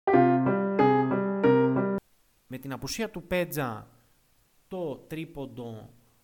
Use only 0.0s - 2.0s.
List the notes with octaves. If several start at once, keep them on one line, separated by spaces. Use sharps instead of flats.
G4
C3 F4
G3
C3 G#4
G3
C3 A#4
G3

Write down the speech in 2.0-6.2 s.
Με την απουσία του Πέτζα το τρίποντο